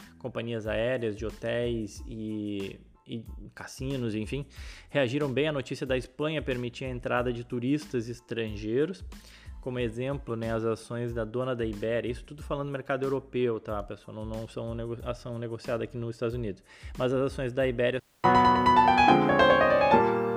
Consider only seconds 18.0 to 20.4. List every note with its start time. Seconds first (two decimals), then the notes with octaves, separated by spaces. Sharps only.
18.24 B2 F#3 B3 B5
18.35 B5
18.45 B5
18.55 B5
18.66 B5
18.76 A5
18.88 G5
18.98 G#5
19.07 D3 F3 G#3 C4 G5
19.29 C#5
19.39 C5
19.50 C#5
19.61 D#5
19.70 D5
19.81 G#5
19.91 A#2 G3 A#3 A5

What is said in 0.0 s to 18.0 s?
companhias aéreas, de hotéis e, e cassinos, enfim, reagiram bem à notícia da Espanha permitir a entrada de turistas estrangeiros. Como exemplo, né, as ações da dona da Ibéria, isso tudo falando do mercado europeu, tá, pessoal? Não, não são nego ação negociada aqui nos Estados Unidos. Mas as ações da Ibéria